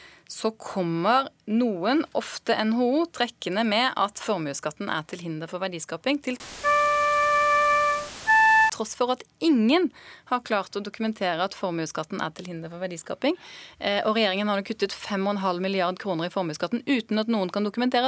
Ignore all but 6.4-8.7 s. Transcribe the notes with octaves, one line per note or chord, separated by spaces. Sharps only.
D5
A5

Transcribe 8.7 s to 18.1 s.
tross for at ingen har klart å dokumentere at formuesskatten er til hinder for verdiskaping. Eh, og regjeringen har kuttet 5,5 milliard kroner i formuesskatten uten at noen kan dokumentere